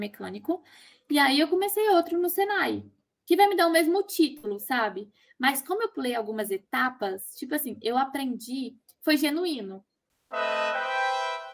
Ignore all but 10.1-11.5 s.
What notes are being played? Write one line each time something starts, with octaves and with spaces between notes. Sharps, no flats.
A3 C4 B4 D#5 E5
B4 C5 E5 G5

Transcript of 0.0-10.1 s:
mecânico. E aí eu comecei outro no Senai, que vai me dar o mesmo título, sabe? Mas como eu pulei algumas etapas, tipo assim, eu aprendi, foi genuíno.